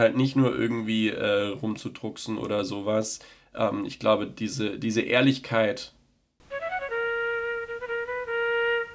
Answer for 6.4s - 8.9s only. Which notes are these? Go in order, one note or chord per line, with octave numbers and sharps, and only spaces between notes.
C#5
E5
F#5
C#5
A#4
A#4
B4
A#4
B4
A#4